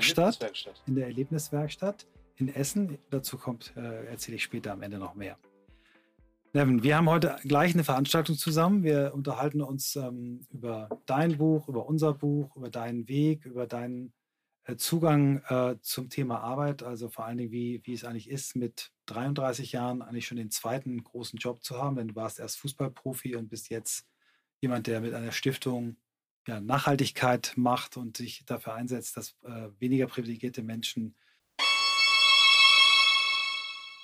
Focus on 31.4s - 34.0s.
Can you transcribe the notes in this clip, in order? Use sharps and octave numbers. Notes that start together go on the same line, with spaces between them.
C#6 E6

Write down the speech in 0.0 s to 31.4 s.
Erlebniswerkstatt. In der Erlebniswerkstatt in Essen. Dazu kommt, äh, erzähle ich später am Ende noch mehr. Nevin, wir haben heute gleich eine Veranstaltung zusammen. Wir unterhalten uns ähm, über dein Buch, über unser Buch, über deinen Weg, über deinen äh, Zugang äh, zum Thema Arbeit, also vor allen Dingen, wie, wie es eigentlich ist, mit 33 Jahren eigentlich schon den zweiten großen Job zu haben, denn du warst erst Fußballprofi und bist jetzt jemand, der mit einer Stiftung ja, Nachhaltigkeit macht und sich dafür einsetzt, dass äh, weniger privilegierte Menschen